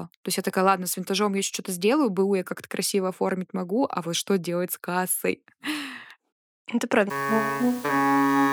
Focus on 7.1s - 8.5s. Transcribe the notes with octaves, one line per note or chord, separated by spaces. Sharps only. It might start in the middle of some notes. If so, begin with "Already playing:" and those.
Already playing: C#3
A3
B3
D3
C#3 C#4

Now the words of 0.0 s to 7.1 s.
То есть я такая, ладно, с винтажом я еще что-то сделаю, БУ я как-то красиво оформить могу, а вот что делать с кассой? Это правда.